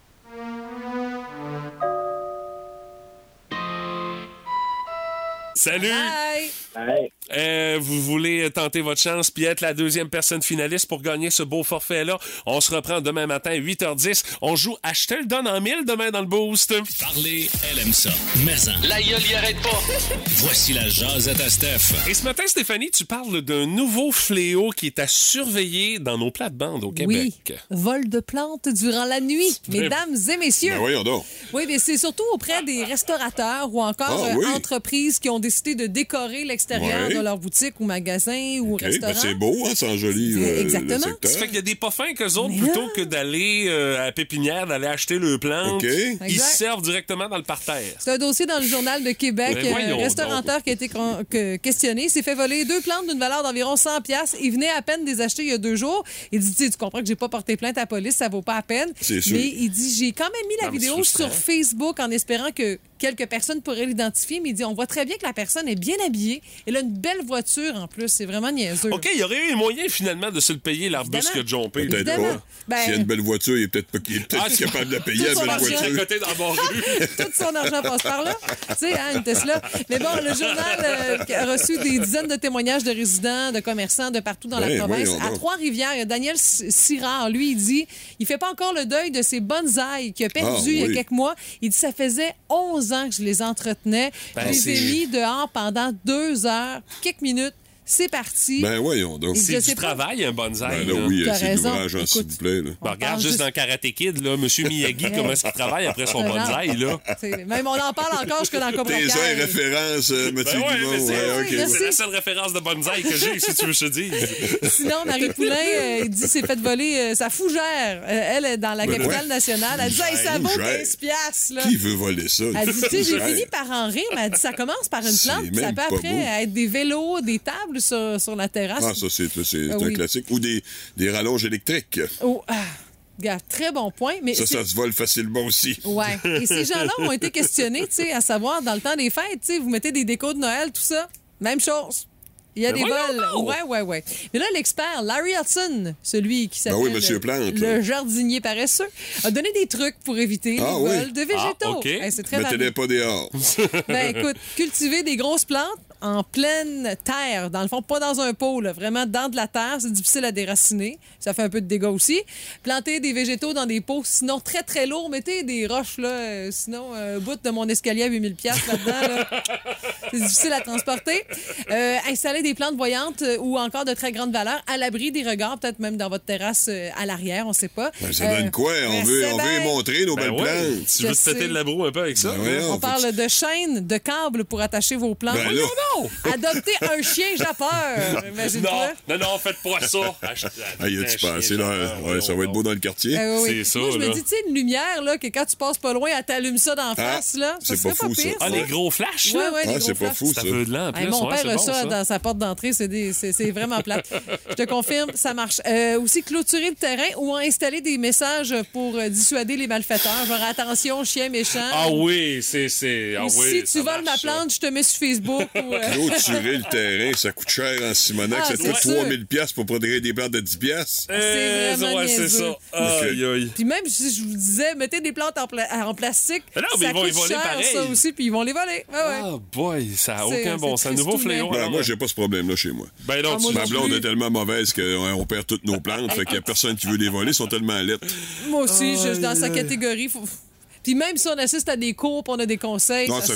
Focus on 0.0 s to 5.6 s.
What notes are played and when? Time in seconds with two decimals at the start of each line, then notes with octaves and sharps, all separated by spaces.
0.23 A#3
0.61 B3
1.24 D3
1.80 F#4 D5 F5 D#6
3.52 F3 A3 C5 D#5 C6 D#6
4.48 B5
4.88 E5